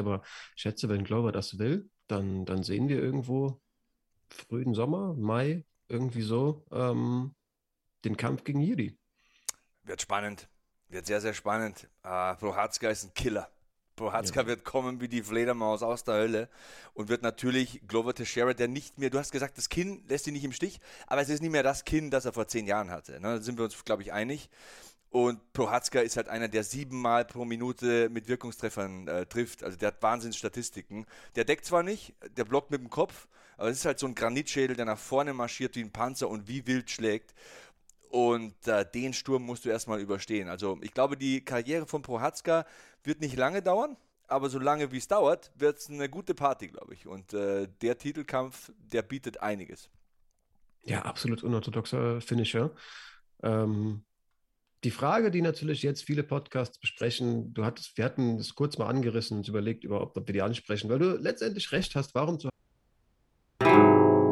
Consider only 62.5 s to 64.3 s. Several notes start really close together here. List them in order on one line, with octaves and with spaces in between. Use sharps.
C3 E3 F#3 G#2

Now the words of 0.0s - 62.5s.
Aber ich schätze, wenn Glover das will, dann, dann sehen wir irgendwo frühen Sommer, Mai, irgendwie so, ähm, den Kampf gegen Jiri. Wird spannend. Wird sehr, sehr spannend. Uh, Prohatzka ist ein Killer. Prohatzka ja. wird kommen wie die Fledermaus aus der Hölle und wird natürlich Glover Teixeira, der nicht mehr, du hast gesagt, das Kinn lässt ihn nicht im Stich, aber es ist nicht mehr das Kinn, das er vor zehn Jahren hatte. Ne? Da sind wir uns, glaube ich, einig. Und Prohatzka ist halt einer, der siebenmal pro Minute mit Wirkungstreffern äh, trifft. Also der hat Wahnsinnsstatistiken. Der deckt zwar nicht, der blockt mit dem Kopf, aber es ist halt so ein Granitschädel, der nach vorne marschiert wie ein Panzer und wie wild schlägt. Und äh, den Sturm musst du erstmal überstehen. Also ich glaube, die Karriere von Prohatzka wird nicht lange dauern, aber so lange wie es dauert, wird es eine gute Party, glaube ich. Und äh, der Titelkampf, der bietet einiges. Ja, absolut unorthodoxer Finisher. Ähm, die Frage, die natürlich jetzt viele Podcasts besprechen, du hattest, wir hatten es kurz mal angerissen und überlegt überhaupt, ob wir die ansprechen, weil du letztendlich recht hast, warum zur